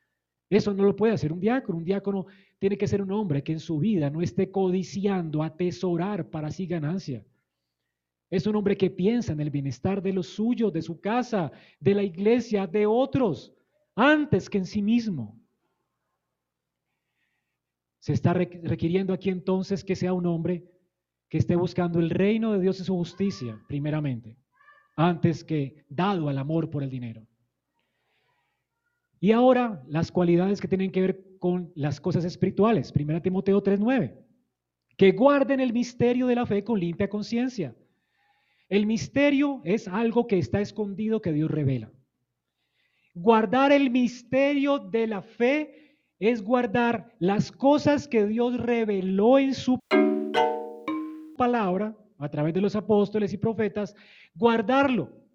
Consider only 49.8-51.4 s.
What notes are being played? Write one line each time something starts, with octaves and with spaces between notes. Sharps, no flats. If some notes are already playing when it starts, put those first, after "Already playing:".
A3 D4 D#4 F#4 G4 D#5
A4 A#4 D#5 F#5 A5 A#5
D#4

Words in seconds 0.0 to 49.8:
Eso no lo puede hacer un diácono. Un diácono tiene que ser un hombre que en su vida no esté codiciando atesorar para sí ganancia. Es un hombre que piensa en el bienestar de los suyos, de su casa, de la iglesia, de otros, antes que en sí mismo. Se está requiriendo aquí entonces que sea un hombre que esté buscando el reino de Dios y su justicia, primeramente, antes que dado al amor por el dinero. Y ahora las cualidades que tienen que ver con las cosas espirituales. Primera Timoteo 3:9. Que guarden el misterio de la fe con limpia conciencia. El misterio es algo que está escondido que Dios revela. Guardar el misterio de la fe es guardar las cosas que Dios reveló en su